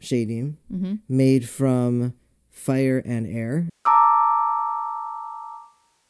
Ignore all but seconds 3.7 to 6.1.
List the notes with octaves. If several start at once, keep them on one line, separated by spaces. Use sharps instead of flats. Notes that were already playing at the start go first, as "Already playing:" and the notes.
A5 A#5 D6 E6